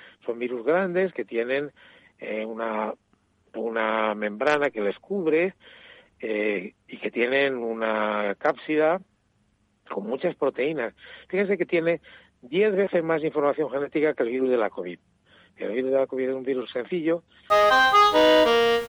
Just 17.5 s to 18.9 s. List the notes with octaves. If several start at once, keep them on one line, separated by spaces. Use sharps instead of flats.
G#4 D#5
G5 C6
G#4 D#6
D#4 B4
A#3